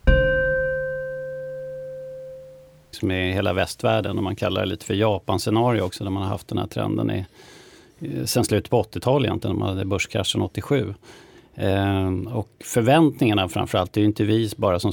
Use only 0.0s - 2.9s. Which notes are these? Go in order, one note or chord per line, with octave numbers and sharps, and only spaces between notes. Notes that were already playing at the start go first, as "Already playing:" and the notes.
D3 C5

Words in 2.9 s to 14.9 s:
som är i hela västvärlden och man kallar det lite för Japan-scenario också där man har haft den här trenden i, sen slutet på 80-talet egentligen, när man hade börskraschen 87. Eh, och förväntningarna framförallt, det är ju inte vi bara som